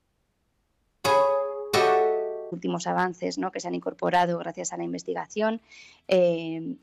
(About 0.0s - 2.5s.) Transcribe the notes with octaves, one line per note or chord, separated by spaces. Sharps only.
G#4 C#5 B5
F#4 G4 A4 D#5 E5